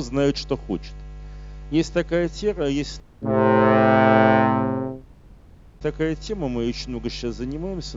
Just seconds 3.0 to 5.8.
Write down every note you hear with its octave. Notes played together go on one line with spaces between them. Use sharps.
A2 C3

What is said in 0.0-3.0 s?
знает, что хочет. Есть такая, тема, есть